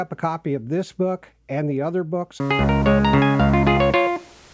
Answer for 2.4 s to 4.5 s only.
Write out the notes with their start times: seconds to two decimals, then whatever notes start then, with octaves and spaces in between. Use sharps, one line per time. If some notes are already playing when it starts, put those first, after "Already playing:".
Already playing: C#3
2.51 G#4
2.59 C#2
2.69 A#4
2.86 G#3 C#5
3.05 A#5
3.13 C#3
3.22 G#5
3.39 C#2 F5
3.53 F4
3.67 F4 G#4
3.80 C#5
3.94 F4 C#5